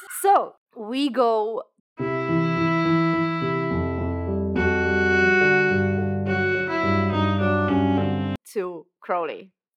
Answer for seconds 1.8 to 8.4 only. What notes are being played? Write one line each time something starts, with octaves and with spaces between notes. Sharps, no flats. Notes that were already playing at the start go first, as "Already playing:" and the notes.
C3 E4
E3
E3
E3
E3
C3
F2
F2
G3
F2 F#4
G3
G3
D3
G2
D3
F#3 F#4
F#3
E4
G2
G2 D#4
F#3 D4
G2 C#4
D3 C4